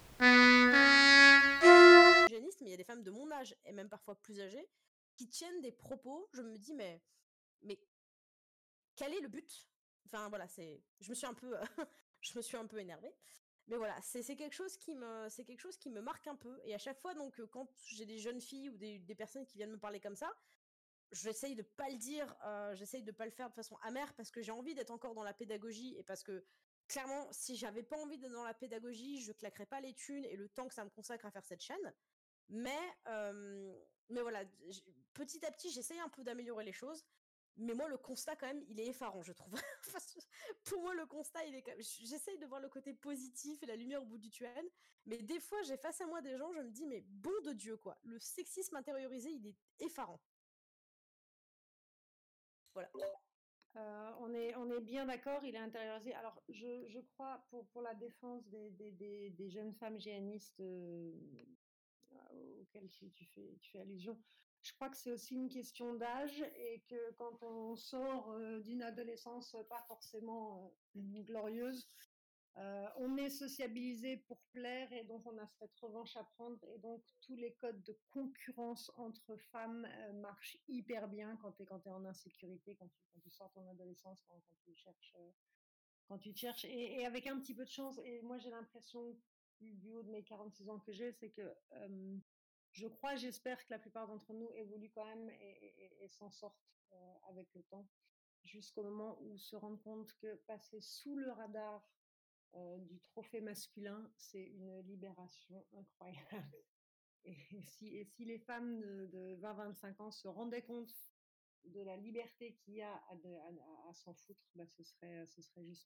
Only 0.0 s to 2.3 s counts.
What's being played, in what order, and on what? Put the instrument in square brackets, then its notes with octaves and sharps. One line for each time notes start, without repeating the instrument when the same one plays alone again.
[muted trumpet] B3
C#4
[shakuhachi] F4 [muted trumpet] E5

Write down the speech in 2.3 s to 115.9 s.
géanistes, mais il y a des femmes de mon âge et même parfois plus âgées, qui tiennent des propos. Je me dis, mais, mais quel est le but? Enfin voilà, c'est, je me suis un peu, je me suis un peu énervée. Mais voilà, c'est quelque chose qui me, c'est quelque chose qui me marque un peu. Et à chaque fois, donc, quand j'ai des jeunes filles ou des, des personnes qui viennent me parler comme ça, j'essaye de pas le dire, euh, j'essaye de pas le faire de façon amère parce que j'ai envie d'être encore dans la pédagogie et parce que clairement, si j'avais pas envie d'être dans la pédagogie, je claquerais pas les thunes et le temps que ça me consacre à faire cette chaîne. Mais, euh, mais voilà, petit à petit, j'essaye un peu d'améliorer les choses. Mais moi, le constat, quand même, il est effarant, je trouve. Pour moi, le constat, il est quand même... J'essaye de voir le côté positif et la lumière au bout du tunnel. Mais des fois, j'ai face à moi des gens, je me dis, mais bon de Dieu, quoi. Le sexisme intériorisé, il est effarant. Voilà. Euh, on, est, bien d'accord, il est intériorisé. Alors, je, crois, pour, la défense des jeunes femmes géanistes euh, auxquelles tu, fais, allusion, je crois que c'est aussi une question d'âge et que quand on sort euh, d'une adolescence pas forcément glorieuse, euh, on est sociabilisé pour plaire et donc on a cette revanche à prendre et donc tous les codes de concurrence entre femmes euh, marchent hyper bien quand tu es, en insécurité, quand tu, sors ton adolescence, quand, tu cherches. Euh, quand tu cherches et, avec un petit peu de chance, et moi j'ai l'impression du, haut de mes 46 ans que j'ai, c'est que je crois, j'espère que la plupart d'entre nous évoluent quand même et, et s'en sortent avec le temps, jusqu'au moment où se rendent compte que passer sous le radar euh, du trophée masculin, c'est une libération incroyable. Et si, et si les femmes de, 20-25 ans se rendaient compte de la liberté qu'il y a à, s'en foutre, bah ce, serait, ce serait juste